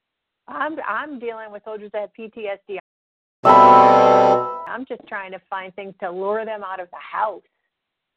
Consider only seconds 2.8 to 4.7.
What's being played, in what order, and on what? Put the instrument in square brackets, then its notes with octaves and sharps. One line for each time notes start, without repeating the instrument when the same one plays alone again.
[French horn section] B2 [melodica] G3 C4 A4 [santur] E5 B5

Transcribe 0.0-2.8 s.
I'm I'm dealing with soldiers that have PTSD.